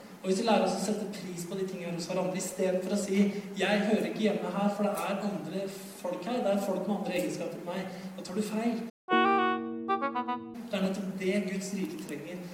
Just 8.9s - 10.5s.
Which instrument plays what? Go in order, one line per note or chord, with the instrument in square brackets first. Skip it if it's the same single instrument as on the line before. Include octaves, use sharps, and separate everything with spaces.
[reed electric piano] A#3 E4 A#4 [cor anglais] F#4
[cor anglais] G4
F#4
G4
C#4
B3
B3